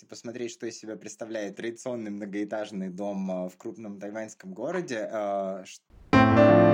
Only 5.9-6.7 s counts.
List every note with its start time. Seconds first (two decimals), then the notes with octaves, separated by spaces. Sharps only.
6.13 A2 C4
6.31 A2
6.37 D4
6.49 F3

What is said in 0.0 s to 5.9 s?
посмотреть, что из себя представляет традиционный многоэтажный дом э, в крупном тайваньском городе, э,